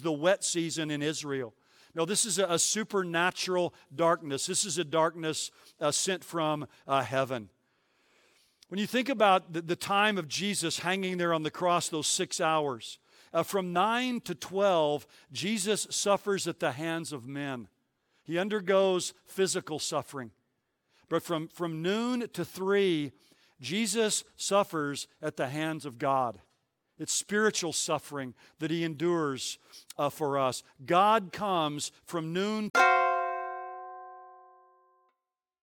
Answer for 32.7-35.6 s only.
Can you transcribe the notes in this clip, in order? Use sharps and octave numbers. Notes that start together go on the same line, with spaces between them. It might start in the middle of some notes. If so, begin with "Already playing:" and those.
F#4 C5 F5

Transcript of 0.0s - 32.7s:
the wet season in Israel. No, this is a, a supernatural darkness. This is a darkness uh, sent from uh, heaven. When you think about the, the, time of Jesus hanging there on the cross, those six hours, uh, from 9 to 12, Jesus suffers at the hands of men. He undergoes physical suffering. But from, from noon to 3, Jesus suffers at the hands of God. It's spiritual suffering that he endures uh, for us. God comes from noon